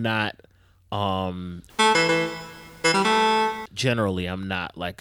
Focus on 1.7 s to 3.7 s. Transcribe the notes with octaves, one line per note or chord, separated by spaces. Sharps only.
A3
E3
E3
E3
G3
A3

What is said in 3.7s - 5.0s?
generally I'm not like